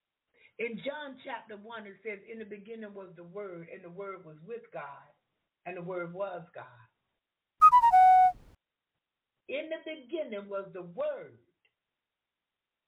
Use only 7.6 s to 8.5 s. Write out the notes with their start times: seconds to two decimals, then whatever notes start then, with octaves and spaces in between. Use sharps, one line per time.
7.62 D#6
7.72 B5
7.82 A#5
7.92 F#5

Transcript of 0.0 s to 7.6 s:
In John chapter 1, it says, in the beginning was the Word, and the Word was with God, and the Word was God.